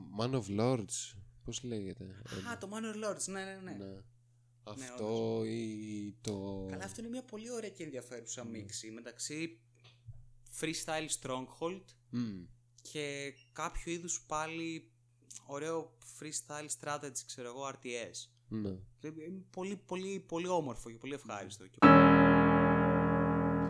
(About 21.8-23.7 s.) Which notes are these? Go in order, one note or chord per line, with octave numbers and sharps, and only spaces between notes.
E1 C#4 E6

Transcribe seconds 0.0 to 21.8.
Man of Lords πώς λέγεται; Ε, Α, το Manor Lords, ναι, ναι, ναι. ναι. αυτό ή το Καλά, αυτό είναι μια πολύ ωραία και ενδιαφέρουσα μίξη μεταξύ freestyle stronghold Μμ. και κάποιο είδους πάλι ωραίο freestyle strategy, ξέρω εγώ, RTS. ναι. Δηλαδή, Είναι πολύ, πολύ, πολύ όμορφο και πολύ ευχάριστο και